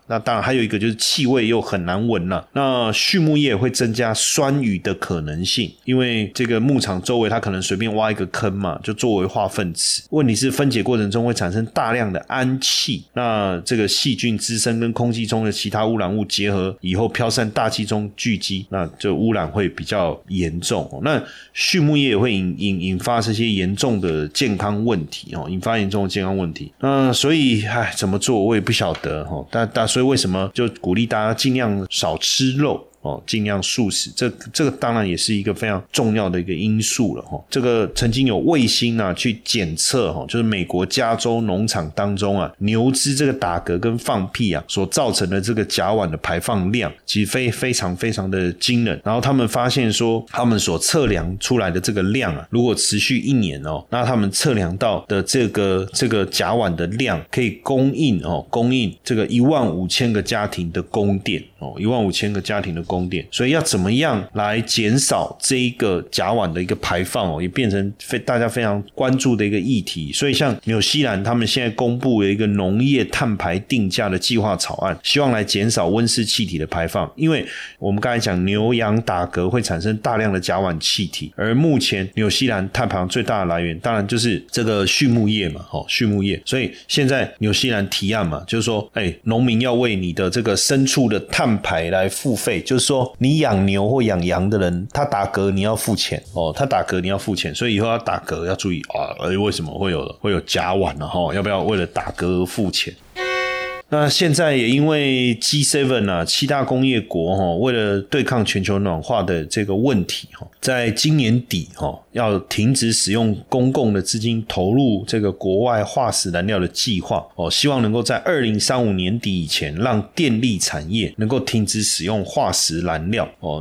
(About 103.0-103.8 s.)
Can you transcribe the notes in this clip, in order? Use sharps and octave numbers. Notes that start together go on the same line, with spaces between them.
F#4 C5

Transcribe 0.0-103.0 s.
那当然还有一个就是气味又很难闻了。那畜牧业会增加酸雨的可能性，因为这个牧场周围它。可能随便挖一个坑嘛，就作为化粪池。问题是分解过程中会产生大量的氨气，那这个细菌滋生跟空气中的其他污染物结合以后飘散大气中聚集，那就污染会比较严重。那畜牧业也会引引引发这些严重的健康问题哦，引发严重的健康问题。那所以唉，怎么做我也不晓得哈。但但所以为什么就鼓励大家尽量少吃肉？哦，尽量素食，这这个当然也是一个非常重要的一个因素了哈。这个曾经有卫星啊去检测哈，就是美国加州农场当中啊牛只这个打嗝跟放屁啊所造成的这个甲烷的排放量，其实非非常非常的惊人。然后他们发现说，他们所测量出来的这个量啊，如果持续一年哦，那他们测量到的这个这个甲烷的量可以供应哦，供应这个一万五千个家庭的供电。哦，一万五千个家庭的供电，所以要怎么样来减少这一个甲烷的一个排放哦，也变成非大家非常关注的一个议题。所以像纽西兰他们现在公布了一个农业碳排定价的计划草案，希望来减少温室气体的排放。因为我们刚才讲牛羊打嗝会产生大量的甲烷气体，而目前纽西兰碳排放最大的来源当然就是这个畜牧业嘛，哦，畜牧业。所以现在纽西兰提案嘛，就是说，哎，农民要为你的这个牲畜的碳排来付费，就说，你养牛或养羊的人，他打嗝你要付钱哦，他打嗝你要付钱，所以以后要打嗝要注意啊，哎，为什么会有会有甲烷呢？哈，要不要为了打嗝付钱？